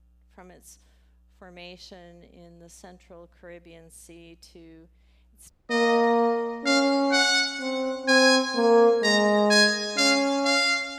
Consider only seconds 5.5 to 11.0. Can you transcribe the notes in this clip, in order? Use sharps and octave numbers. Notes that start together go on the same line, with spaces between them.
A#3 D#5
C#4 F5
F#5
C4
C4 G#5
A#3
G#3 A#5
G#5
C#4 F5
F5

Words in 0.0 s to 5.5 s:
from its formation in the central Caribbean Sea to its